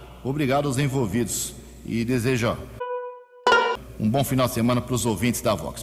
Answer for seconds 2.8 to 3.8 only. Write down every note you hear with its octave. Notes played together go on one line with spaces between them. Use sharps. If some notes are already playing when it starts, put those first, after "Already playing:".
Already playing: B4
B4
A#4